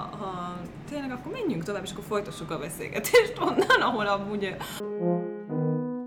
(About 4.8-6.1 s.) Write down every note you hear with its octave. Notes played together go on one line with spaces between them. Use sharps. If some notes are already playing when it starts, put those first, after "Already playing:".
Already playing: G#3
F3
D#3 B3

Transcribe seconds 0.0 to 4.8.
ha tényleg, akkor menjünk tovább, és akkor folytassuk a beszélgetést onnan, ahol amúgy